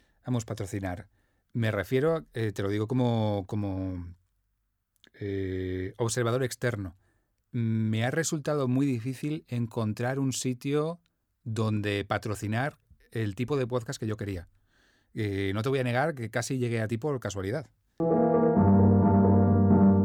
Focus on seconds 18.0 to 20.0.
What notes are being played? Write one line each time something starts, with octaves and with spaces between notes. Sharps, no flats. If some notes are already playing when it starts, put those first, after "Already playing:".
Already playing: E3
A#3
A#3
G2
A#3
G2
A#3
G2
G2